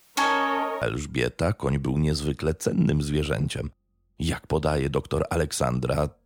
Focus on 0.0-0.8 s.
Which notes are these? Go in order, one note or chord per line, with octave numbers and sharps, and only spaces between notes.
C#4 A4 A#4 C#5 D#5 G#5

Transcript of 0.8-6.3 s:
Elżbieta, koń był niezwykle cennym zwierzęciem. Jak podaje dr Aleksandra,